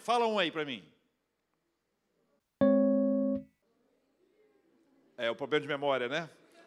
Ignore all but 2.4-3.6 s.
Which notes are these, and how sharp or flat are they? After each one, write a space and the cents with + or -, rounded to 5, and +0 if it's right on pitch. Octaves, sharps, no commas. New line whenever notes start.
G#3 +10 C4 +5 C#5 +0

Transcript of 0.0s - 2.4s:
Fala um aí para mim.